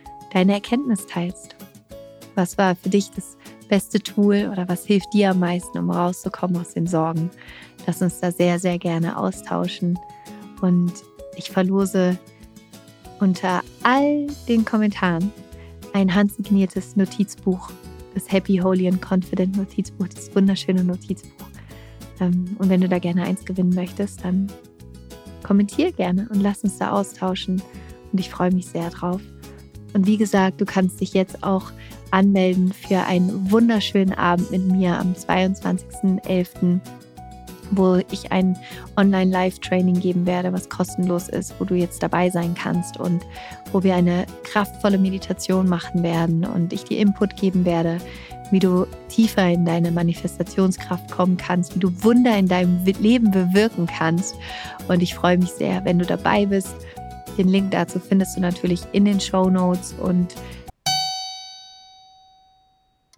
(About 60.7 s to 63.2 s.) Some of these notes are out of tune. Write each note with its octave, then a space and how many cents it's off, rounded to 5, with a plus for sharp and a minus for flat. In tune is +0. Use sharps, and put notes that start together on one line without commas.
F#5 +40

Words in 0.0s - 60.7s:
deine Erkenntnis teilst. Was war für dich das beste Tool oder was hilft dir am meisten, um rauszukommen aus den Sorgen? Lass uns da sehr, sehr gerne austauschen. Und ich verlose unter all den Kommentaren ein handsigniertes Notizbuch, das Happy, Holy and Confident Notizbuch, das wunderschöne Notizbuch. Ähm, und wenn du da gerne eins gewinnen möchtest, dann kommentier gerne und lass uns da austauschen. Und ich freue mich sehr drauf. Und wie gesagt, du kannst dich jetzt auch anmelden für einen wunderschönen Abend mit mir am 22.11., wo ich ein Online-Live-Training geben werde, was kostenlos ist, wo du jetzt dabei sein kannst und wo wir eine kraftvolle Meditation machen werden und ich dir Input geben werde, wie du tiefer in deine Manifestationskraft kommen kannst, wie du Wunder in deinem Leben bewirken kannst. Und ich freue mich sehr, wenn du dabei bist. Den Link dazu findest du natürlich in den Show Notes. Und